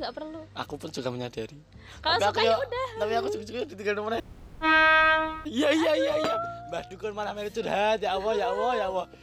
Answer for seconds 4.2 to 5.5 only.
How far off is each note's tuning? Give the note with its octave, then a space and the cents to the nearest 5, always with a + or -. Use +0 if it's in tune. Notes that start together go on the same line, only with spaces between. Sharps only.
D#4 +25